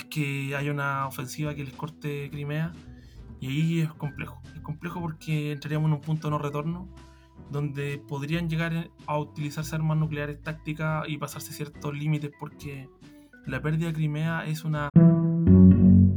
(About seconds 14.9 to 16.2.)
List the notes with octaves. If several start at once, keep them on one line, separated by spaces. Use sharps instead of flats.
E3
F#2
F#1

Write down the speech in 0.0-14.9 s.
que hay una ofensiva que les corte Crimea y ahí es complejo. Es complejo porque entraríamos en un punto de no retorno donde podrían llegar a utilizarse armas nucleares tácticas y pasarse ciertos límites porque la pérdida de Crimea es una